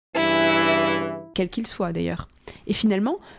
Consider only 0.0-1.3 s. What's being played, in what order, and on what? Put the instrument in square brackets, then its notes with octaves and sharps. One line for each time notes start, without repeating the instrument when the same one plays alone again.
[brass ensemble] G2 C#3 E3 [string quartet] E4